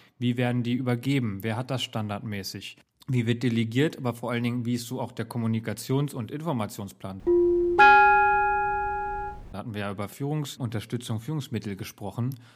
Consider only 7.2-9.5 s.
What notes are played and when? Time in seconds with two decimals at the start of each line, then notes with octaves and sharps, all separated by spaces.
7.27 F4
7.78 G4 G#5 F6 G#6 D#7